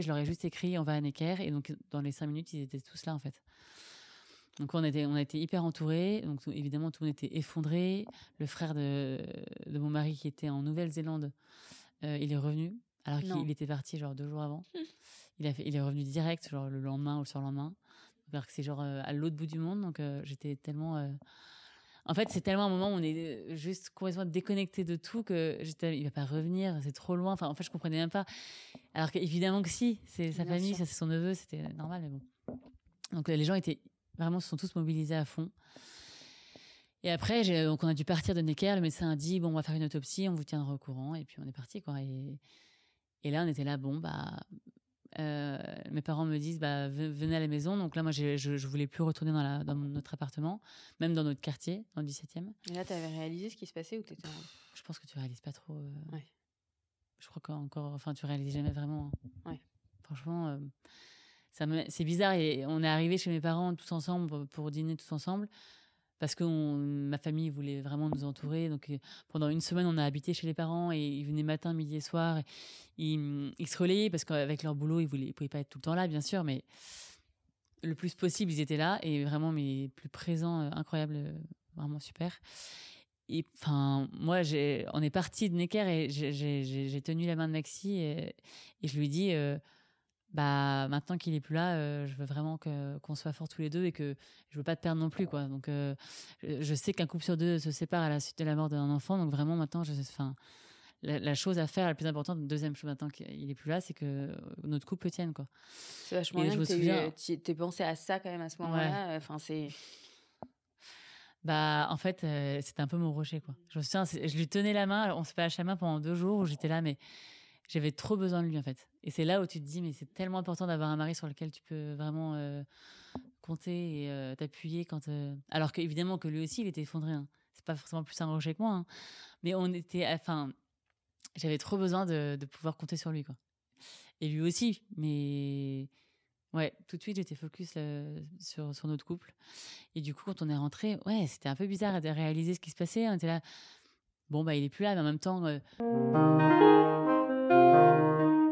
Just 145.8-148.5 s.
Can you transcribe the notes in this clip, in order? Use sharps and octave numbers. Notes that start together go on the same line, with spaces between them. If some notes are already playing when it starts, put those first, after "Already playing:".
Already playing: A#3
C3
D#3
D#4
F4
D#3 G#4
D#4
C4
C4
C3 F4
D#3
D#4
D#4